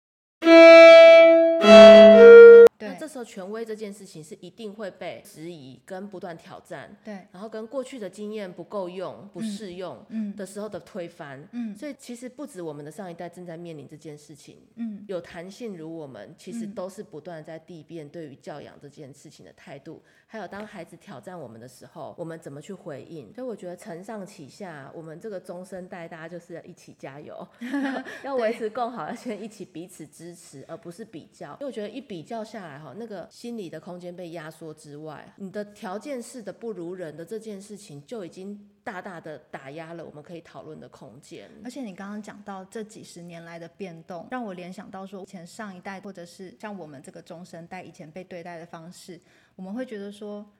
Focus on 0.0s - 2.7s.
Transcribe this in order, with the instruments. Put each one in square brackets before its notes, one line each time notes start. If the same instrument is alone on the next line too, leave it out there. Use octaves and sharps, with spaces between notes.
[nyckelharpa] E4
G#3 E5
A#4